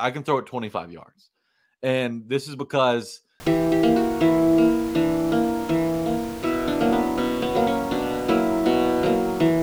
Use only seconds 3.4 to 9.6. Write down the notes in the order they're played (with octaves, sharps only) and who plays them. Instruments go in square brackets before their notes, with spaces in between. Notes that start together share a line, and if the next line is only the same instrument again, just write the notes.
[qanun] E3 G4
G4
A#3
F#4
E3 E4
A#3
E3 D4
A#3
E3
A#3
B2 E4
D4
F#3 A#3
B3
B2 C#4
B3
F#3 A#3
C#4
B2 D4
F#3 A#3 E4
B2 F#4
F#3 A#3
E3